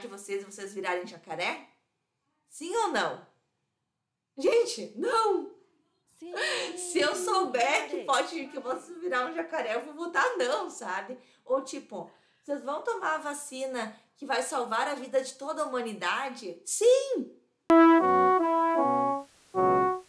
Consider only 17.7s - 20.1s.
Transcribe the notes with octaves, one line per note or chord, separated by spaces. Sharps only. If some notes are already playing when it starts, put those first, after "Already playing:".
Already playing: E4
F#2 F#3 B3 F#4
E4
B2 B3 C#4
C#2 B2 F#3 F#4